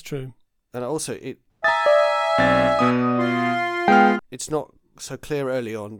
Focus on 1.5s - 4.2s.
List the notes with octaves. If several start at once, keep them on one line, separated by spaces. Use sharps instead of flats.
E5 G#5 A#5 D#6 A6
D5
B1 C4 A6
B2 B3 D#6
F4 C6
G#3 B3 G5 F6